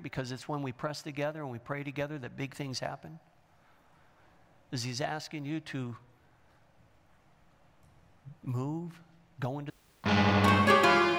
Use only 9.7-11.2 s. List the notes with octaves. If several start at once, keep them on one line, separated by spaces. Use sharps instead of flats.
G2 G#3
A3 C5
G4 G#4 C#5
E3 F4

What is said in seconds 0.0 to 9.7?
because it's when we press together and we pray together that big things happen? Is he's asking you to move, go into